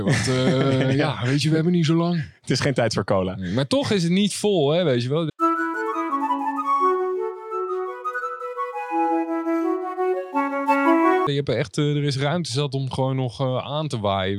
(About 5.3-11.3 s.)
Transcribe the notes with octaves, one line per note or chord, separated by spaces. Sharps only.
E4 E6
E4 F#6
A4 F#6
C#6
E4 D#6
C#4 C#6
A5
C#4 B5
G#5
C#4 A5
D#6
C#4 C#6
F#4
F#4
A4
A4
F#4 E6
F#4 D#6
B4 C#6
B4 D#6
F#6
B4 E6
B4 E6
B4 C#6
B4 G#5
E4
E4
E4
E4
F#4
F#4
F#4
C#5
C#4 A5
C#4
C#4 A5
E4 B5
F#4 C#6